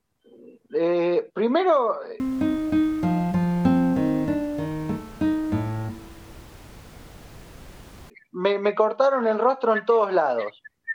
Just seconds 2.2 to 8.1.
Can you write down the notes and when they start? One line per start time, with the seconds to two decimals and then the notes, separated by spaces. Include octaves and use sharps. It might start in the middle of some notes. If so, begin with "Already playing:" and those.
Already playing: C4
2.41 D#4
2.72 D#4
3.03 F3
3.34 F3
3.65 C4
3.96 D#3
4.28 D4
4.58 D#3
4.89 A3
5.21 D#4
5.52 A2